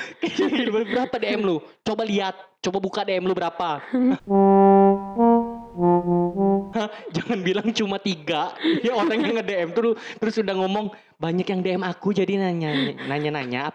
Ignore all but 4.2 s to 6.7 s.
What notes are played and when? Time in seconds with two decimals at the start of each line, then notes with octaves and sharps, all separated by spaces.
4.30 G3
5.18 A#3
5.77 F3
6.06 F3
6.36 G3